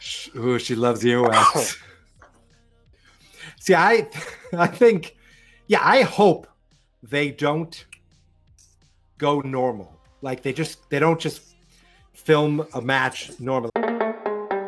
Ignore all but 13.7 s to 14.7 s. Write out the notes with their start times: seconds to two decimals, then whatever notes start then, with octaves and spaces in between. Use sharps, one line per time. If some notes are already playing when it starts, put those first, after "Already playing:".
13.76 A#3
13.83 A3
13.88 A#3
14.01 A3
14.26 G#3
14.51 G3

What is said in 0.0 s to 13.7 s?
Ooh, she loves earwax. See, I I think, yeah, I hope they don't go normal. Like they just they don't just film a match normal.